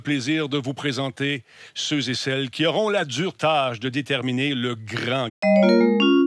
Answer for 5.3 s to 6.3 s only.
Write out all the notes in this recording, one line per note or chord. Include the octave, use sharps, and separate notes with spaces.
G3 D#5
C#5
A#3 F4
A#4
G#3
C#4 F4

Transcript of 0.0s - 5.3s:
plaisir de vous présenter ceux et celles qui auront la dure tâche de déterminer le grand